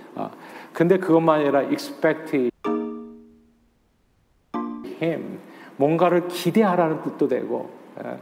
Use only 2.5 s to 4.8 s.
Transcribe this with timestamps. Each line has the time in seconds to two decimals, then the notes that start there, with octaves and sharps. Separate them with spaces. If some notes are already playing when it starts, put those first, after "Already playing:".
2.64 A#3 D#4 G#4 D6
4.54 A#3 D4 F4 D6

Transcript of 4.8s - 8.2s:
him. 뭔가를 기대하라는 뜻도 되고 예.